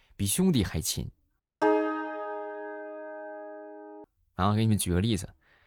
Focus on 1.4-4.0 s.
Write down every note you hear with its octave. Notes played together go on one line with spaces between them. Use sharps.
D#4 G#4